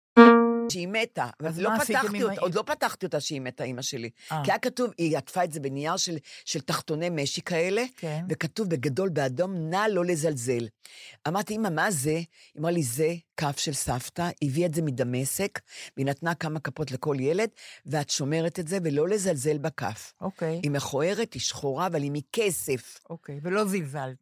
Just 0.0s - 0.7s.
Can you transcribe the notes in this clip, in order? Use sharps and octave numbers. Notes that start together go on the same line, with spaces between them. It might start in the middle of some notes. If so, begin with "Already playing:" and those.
A#3